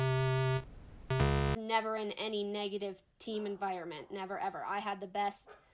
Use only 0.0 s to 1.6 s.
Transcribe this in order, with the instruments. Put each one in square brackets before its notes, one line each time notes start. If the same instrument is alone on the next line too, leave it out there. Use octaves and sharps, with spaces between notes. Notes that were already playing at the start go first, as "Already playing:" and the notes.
Already playing: [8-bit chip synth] C3
C3
C#2 C#3